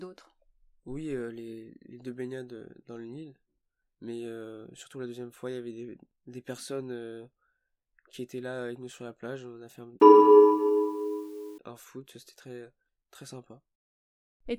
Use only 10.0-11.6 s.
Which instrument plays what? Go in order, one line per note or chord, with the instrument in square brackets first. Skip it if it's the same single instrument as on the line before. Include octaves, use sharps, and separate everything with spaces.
[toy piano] D#4 G#4 B5